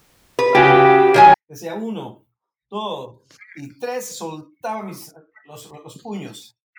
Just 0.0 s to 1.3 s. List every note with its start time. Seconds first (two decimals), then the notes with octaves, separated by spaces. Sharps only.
0.39 B4
0.55 C#3 F#4 G4
1.14 D#3 F#3 G#5